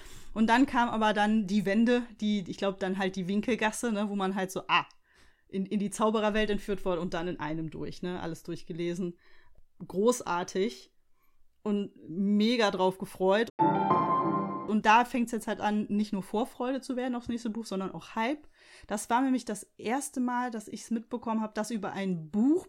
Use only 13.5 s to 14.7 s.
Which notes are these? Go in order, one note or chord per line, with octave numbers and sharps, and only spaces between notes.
G2 E3 G3 A5
G5
A1 C6
G2 E3 G3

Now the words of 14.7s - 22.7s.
Und da fängt es jetzt halt an, nicht nur Vorfreude zu werden aufs nächste Buch, sondern auch Hype. Das war nämlich das erste Mal, dass ich es mitbekommen habe, dass über ein Buch